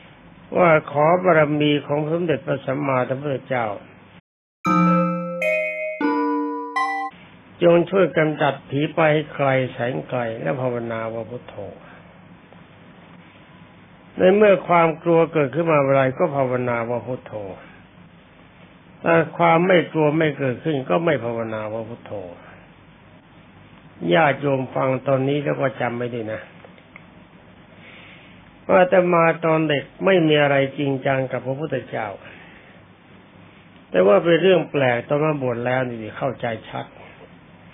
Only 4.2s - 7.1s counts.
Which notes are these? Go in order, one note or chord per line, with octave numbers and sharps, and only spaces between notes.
F3 D#4 D#6 E6 D7
C5
D#5 C7 C#7 D#7
D4 A#4 B5
G5 C6 B6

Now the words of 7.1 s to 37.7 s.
จงช่วยกำจัดผีไปให้ไกลแสนไกล และภาวนาว่าพุทโธในเมื่อความกลัวเกิดขึ้นมาอะไรก็ภาวนาว่าพุทโธถ้าความไม่กลัวไม่เกิดขึ้นก็ไม่ภาวนาว่าพุทโธญาติโยมฟังตอนนี้แล้วก็จำไม่ได้นะว่าแต่มาตอนเด็กไม่มีอะไรจริงจังกับพระพุทธเจ้าแต่ว่าเป็นเรื่องแปลกตอนมาบวชแล้วนี่เข้าใจชัด